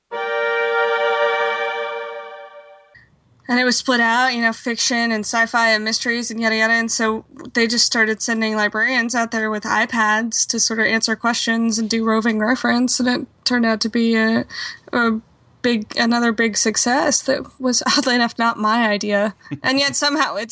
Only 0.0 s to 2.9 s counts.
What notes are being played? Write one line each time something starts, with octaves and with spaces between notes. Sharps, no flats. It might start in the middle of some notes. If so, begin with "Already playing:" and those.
A#4 D5 G5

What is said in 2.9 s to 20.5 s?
and it was split out, you know, fiction and sci-fi and mysteries and yada yada. And so they just started sending librarians out there with iPads to sort of answer questions and do roving reference, and it turned out to be a, a big, another big success that was oddly enough not my idea, and yet somehow it